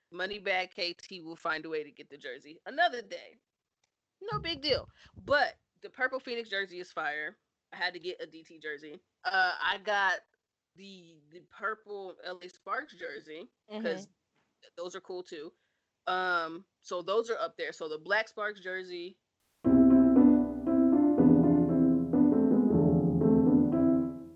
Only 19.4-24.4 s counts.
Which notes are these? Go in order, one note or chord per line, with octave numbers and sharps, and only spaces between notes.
C2 B2 C4 E4
C4 E4
B3 D4
C4 E4
D4 F4
E2 C3 F3 B3 D4
D4 F4
C4 E4
B3 D4
A3 C4
G#3 B3
F1 E2 D3 F3 A3
A3 C4
B3 D4
C4 E4